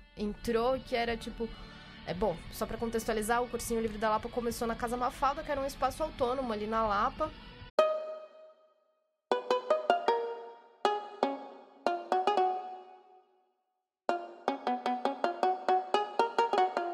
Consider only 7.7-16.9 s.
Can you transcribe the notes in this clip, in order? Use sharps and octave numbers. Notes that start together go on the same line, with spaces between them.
D#5
B4
B4
D#5
F5
A#4
G#4
C#4
F4
F#4
G#4
F#4
F4
C#4
B3
B3
C#4
F4
F#4
F#4
G#4
A#4
A#4
G#4
F#4
F4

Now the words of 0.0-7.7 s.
entrou, que era tipo. É bom, só para contextualizar, o cursinho Livre da Lapa começou na Casa Mafalda, que era um espaço autônomo ali na Lapa.